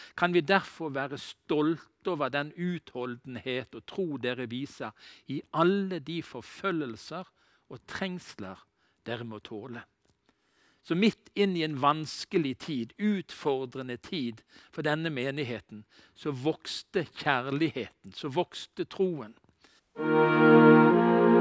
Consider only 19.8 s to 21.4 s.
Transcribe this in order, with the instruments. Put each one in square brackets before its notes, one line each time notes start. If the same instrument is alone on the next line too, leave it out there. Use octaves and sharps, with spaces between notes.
[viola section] D#3 A#3 F4 A#4
F3 A#3 G#4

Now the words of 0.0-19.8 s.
kan vi derfor være stolte over den utholdenhet og tro dere viser i alle de forfølgelser og trengsler dere må tåle. Så midt inn i en vanskelig tid, utfordrende tid for denne menigheten, så vokste kjærligheten, så vokste troen.